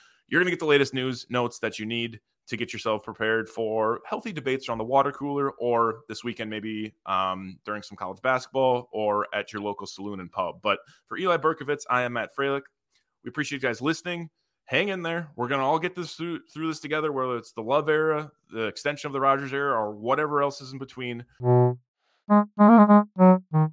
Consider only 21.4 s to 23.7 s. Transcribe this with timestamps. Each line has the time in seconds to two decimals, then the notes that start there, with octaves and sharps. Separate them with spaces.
21.41 B2
22.30 G#3
22.59 G#3
22.69 A#3
22.78 G#3
22.89 G#3
23.19 F#3
23.53 D#3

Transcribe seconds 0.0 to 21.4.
you're going to get the latest news notes that you need to get yourself prepared for healthy debates around the water cooler, or this weekend maybe um, during some college basketball, or at your local saloon and pub. But for Eli Berkovitz, I am Matt Freilich. We appreciate you guys listening hang in there. We're gonna all get this through through this together, whether it's the love era, the extension of the Rodgers era, or whatever else is in between.